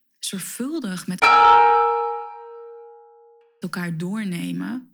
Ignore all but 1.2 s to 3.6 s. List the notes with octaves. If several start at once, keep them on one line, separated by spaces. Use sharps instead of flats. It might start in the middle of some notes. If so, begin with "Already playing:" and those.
A#4 G#5 E6 G6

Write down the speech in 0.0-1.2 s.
zorgvuldig met